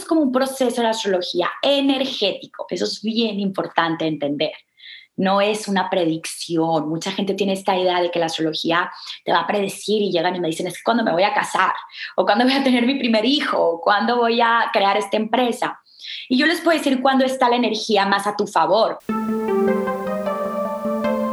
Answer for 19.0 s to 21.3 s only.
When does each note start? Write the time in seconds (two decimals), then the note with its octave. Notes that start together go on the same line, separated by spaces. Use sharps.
19.09 A3 A4
19.28 A3
19.48 G3 G4
19.67 G3 C5
19.87 G3 C5
20.07 G3 D#5
20.26 A3 D5
20.45 A3
20.65 A3
20.85 A3
21.04 A3 C5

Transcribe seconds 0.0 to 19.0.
como un proceso de astrología energético, eso es bien importante entender. No es una predicción. Mucha gente tiene esta idea de que la astrología te va a predecir y llegan y me dicen, es cuando me voy a casar, o cuando voy a tener mi primer hijo, o cuando voy a crear esta empresa. Y yo les puedo decir cuándo está la energía más a tu favor,